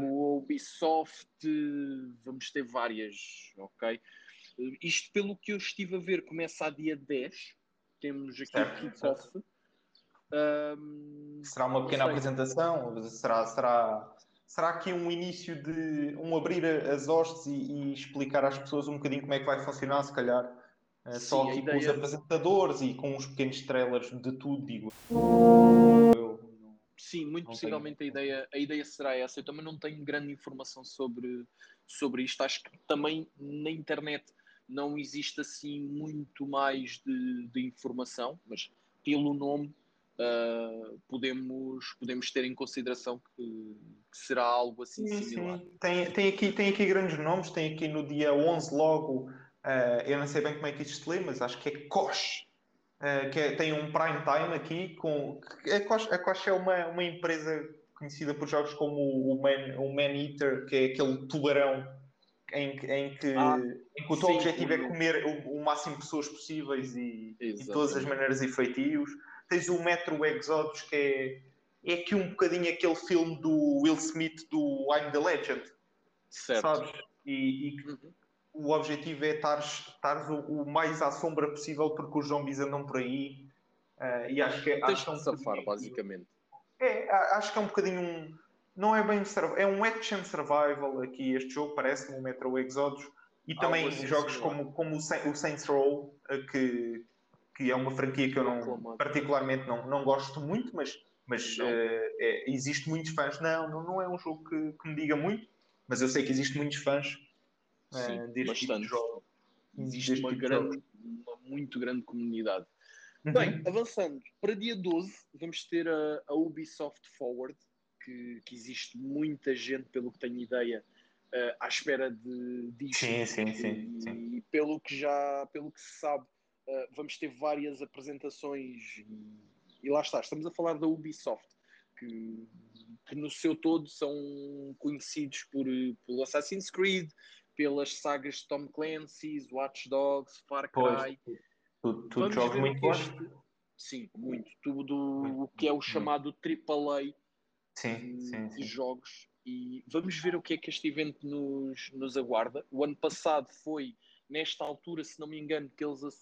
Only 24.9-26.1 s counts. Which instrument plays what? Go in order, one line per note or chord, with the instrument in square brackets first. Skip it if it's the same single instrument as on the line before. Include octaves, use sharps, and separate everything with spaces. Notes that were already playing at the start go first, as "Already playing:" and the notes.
[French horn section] D2 D3 F3 A#3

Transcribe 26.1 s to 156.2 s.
eu. Sim, muito possivelmente a ideia, a ideia será essa. Eu também não tenho grande informação sobre, sobre isto. Acho que também na internet não existe assim muito mais de, de informação, mas pelo nome ah, podemos, podemos ter em consideração que, que será algo assim Sim, similar. sim. Tem, tem, aqui, tem aqui grandes nomes, tem aqui no dia 11 logo, eh, eu não sei bem como é que isto se lê, mas acho que é Koch, eh, que é- tem um prime time aqui, com, a Koch, a Koch é uma, uma empresa conhecida por jogos como o Man, o Man Eater, que é aquele tubarão em, que- em que, Ah, em que o teu sim, objetivo é comer o, o máximo de pessoas possíveis e, e Exatamente. todas as maneiras e feitios. Tens o Metro Exodus, que é, é aqui um bocadinho aquele filme do Will Smith do I'm the Legend, Certo. sabes? E, e que Uhum. o objetivo é estares estares o, o mais à sombra possível porque os zombies andam por aí. Ah, e acho que é, Tens acho que é um safar, basicamente. é, acho que é um bocadinho um. Não é bem. É um action survival aqui este jogo, parece-me o Metro Exodus. E Algo também jogos como, como o, Sa- o Saints Row, eh, que, que é uma franquia que eu não, particularmente não, não gosto muito, mas, mas eh, é, existe muitos fãs. Não, não, não é um jogo que, que me diga muito, mas eu sei que existe muitos fãs eh, Sim, deste tipo bastante. de jogo. Existe Deste uma, tipo de grande, uma muito grande comunidade. Uhum. Bem, avançando, para dia 12 vamos ter a, a Ubisoft Forward, que, que existe muita gente, pelo que tenho ideia, eh, à espera de, disto. Sim, sim, sim, E, sim. pelo que já, pelo que se sabe, eh, vamos ter várias apresentações e, e lá está, estamos a falar da Ubisoft, que, que no seu todo são conhecidos por, pelo Assassin's Creed, pelas sagas de Tom Clancy's, Watch Dogs, Far Cry. Pois, tu, tu jogas muito este- Sim, muito. Tudo o que é o chamado AAA Sim, de, sim, de sim. jogos. E vamos ver o que é que este evento nos, nos aguarda. O ano passado foi, nesta altura, se não me engano, que eles